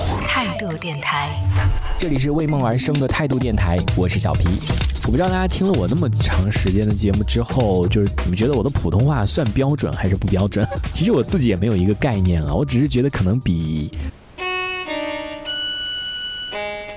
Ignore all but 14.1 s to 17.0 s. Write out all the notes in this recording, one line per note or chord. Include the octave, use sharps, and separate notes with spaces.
F#4
D4 D#4
F#6
G#3